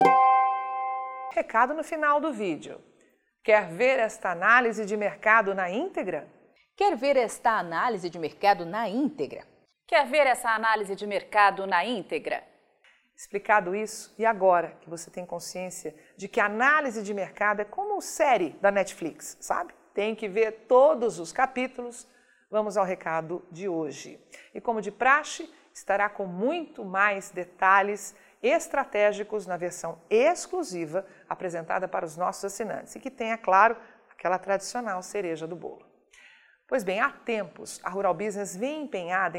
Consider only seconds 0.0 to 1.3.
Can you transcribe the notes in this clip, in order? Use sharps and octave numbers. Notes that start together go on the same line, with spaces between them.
C5 G5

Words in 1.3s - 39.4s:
recado no final do vídeo. Quer ver esta análise de mercado na íntegra? Quer ver esta análise de mercado na íntegra? Quer ver essa análise de mercado na íntegra? Explicado isso, e agora que você tem consciência de que a análise de mercado é como série da Netflix, sabe? Tem que ver todos os capítulos. Vamos ao recado de hoje. E como de praxe, estará com muito mais detalhes estratégicos na versão exclusiva apresentada para os nossos assinantes e que tem, é claro, aquela tradicional cereja do bolo. Pois bem, há tempos, a Rural Business vem empenhada